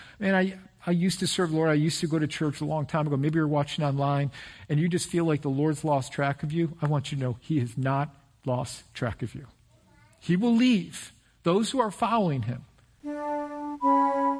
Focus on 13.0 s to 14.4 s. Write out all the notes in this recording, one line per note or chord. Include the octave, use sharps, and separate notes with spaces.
D4
C#4 B5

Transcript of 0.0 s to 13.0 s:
man, I, I used to serve the Lord. I used to go to church a long time ago. Maybe you're watching online and you just feel like the Lord's lost track of you. I want you to know He has not lost track of you. He will leave those who are following Him